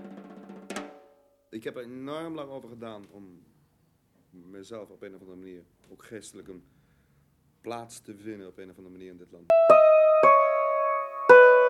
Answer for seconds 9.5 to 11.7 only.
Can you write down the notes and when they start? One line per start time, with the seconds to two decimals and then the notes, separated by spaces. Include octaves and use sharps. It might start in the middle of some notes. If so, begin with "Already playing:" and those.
Already playing: E5
9.70 D#5
10.23 C#5
11.29 B4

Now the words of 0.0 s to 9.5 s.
Ik heb er enorm lang over gedaan om mezelf op een of andere manier, ook geestelijk, een plaats te vinden op een of andere manier in dit land.